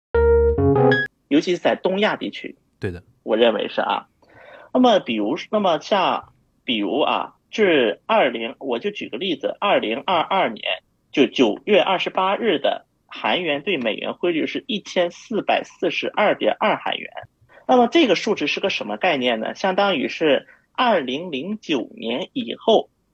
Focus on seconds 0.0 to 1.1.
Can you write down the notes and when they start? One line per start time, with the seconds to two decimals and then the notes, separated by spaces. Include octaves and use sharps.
0.15 D2 A#4
0.58 F#2 C#3
0.76 C3 B3 C4 G#4
0.92 G#6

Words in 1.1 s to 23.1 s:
尤其是在东亚地区。对的，我认为是啊。那么比如，那么像比如啊，至二零，我就举个例子，二零二二年就九月二十八日的韩元对美元汇率是一千四百四十二点二韩元。那么这个数值是个什么概念呢？相当于是二零零九年以后，